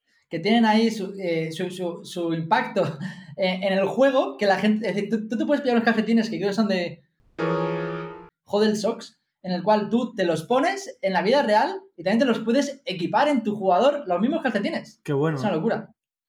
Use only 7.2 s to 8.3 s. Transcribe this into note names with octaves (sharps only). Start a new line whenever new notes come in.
E3 F3 G#4 A#4 C#5